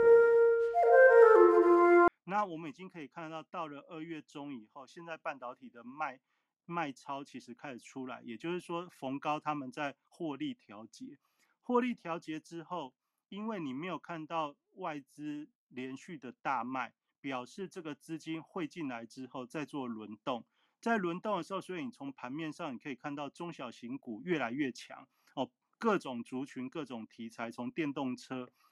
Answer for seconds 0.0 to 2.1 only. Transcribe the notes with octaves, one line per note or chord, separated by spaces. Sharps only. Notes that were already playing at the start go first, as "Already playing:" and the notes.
Already playing: A#4
F5
A#4
C5
A#4
A4
F4
F4
F4